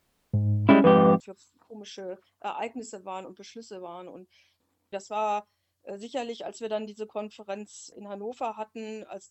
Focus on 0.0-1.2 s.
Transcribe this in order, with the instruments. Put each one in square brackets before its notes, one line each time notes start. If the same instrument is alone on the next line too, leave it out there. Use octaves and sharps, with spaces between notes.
[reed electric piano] G#2
[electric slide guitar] G3 G#3 E4 [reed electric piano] C#4
[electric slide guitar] F2 G#2 G4 [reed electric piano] B4